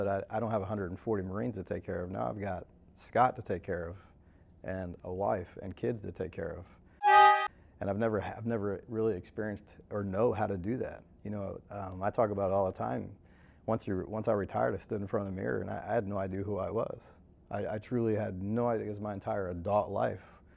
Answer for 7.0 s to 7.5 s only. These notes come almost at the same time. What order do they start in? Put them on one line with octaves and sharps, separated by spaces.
G#5 G4 D#5